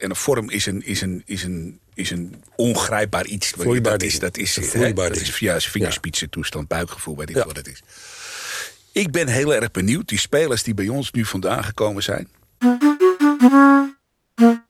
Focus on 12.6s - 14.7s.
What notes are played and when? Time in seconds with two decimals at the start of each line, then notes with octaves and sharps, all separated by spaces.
12.62 B3
12.81 D4
13.00 F#4
13.20 D4
13.41 B3
13.50 C#4
14.39 A#3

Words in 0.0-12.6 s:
en een vorm is een, is een, is een, is een ongrijpbaar iets. Vloeibaar dat ding. is, dat is, dat is via zijn vingerspitsen toestand, buikgevoel, weet ik Ja. wat het is. Ik ben heel erg benieuwd, die spelers die bij ons nu vandaan gekomen zijn...